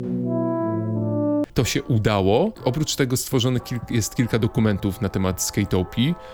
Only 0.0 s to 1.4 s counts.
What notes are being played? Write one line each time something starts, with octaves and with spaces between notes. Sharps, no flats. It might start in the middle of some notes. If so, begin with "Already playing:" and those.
Already playing: B2 F#3
E4
A2 F3
D4